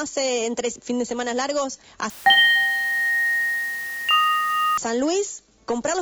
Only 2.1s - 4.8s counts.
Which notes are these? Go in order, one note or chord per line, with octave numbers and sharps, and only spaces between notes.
G5 A#6 G7
D#6 F7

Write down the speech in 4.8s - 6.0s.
San Luis, comprarlo